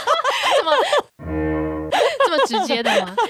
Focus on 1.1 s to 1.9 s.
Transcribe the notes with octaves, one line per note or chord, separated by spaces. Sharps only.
D#2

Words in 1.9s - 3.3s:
这么直接的吗？